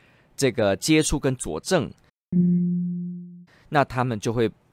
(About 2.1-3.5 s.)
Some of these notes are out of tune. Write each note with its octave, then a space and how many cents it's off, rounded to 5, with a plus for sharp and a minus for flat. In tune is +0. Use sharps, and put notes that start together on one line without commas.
F3 +15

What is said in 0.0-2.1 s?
这个接触跟佐证，